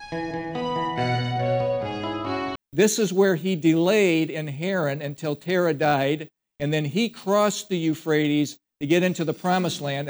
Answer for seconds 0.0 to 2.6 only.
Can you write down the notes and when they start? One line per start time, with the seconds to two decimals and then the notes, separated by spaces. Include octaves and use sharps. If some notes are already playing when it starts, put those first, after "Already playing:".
Already playing: G#5
0.12 E3
0.34 E3
0.55 B3 B5
0.76 E3
0.97 B2 F#5
1.18 B2
1.39 B2 C#5
1.60 B3
1.82 G#2 G#4
2.04 E4
2.25 C#4 F#4